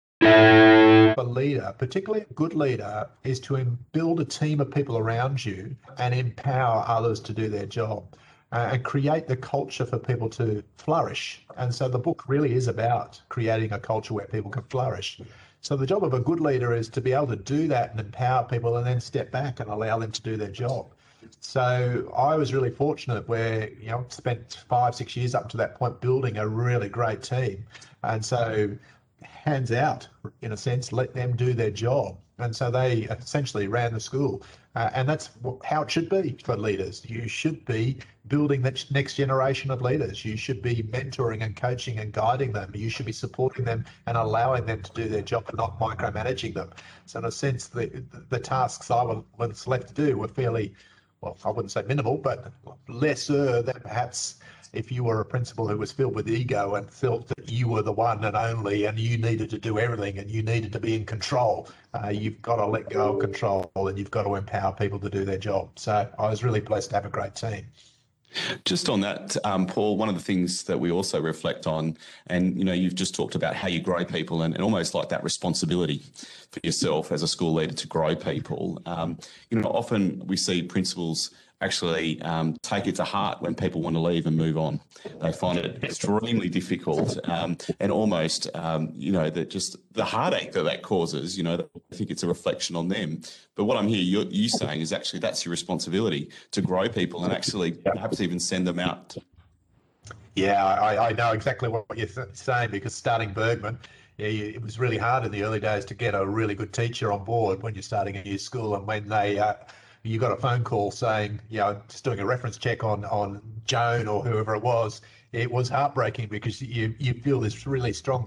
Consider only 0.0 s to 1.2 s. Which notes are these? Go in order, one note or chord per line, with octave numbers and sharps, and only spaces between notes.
E4 A4 E5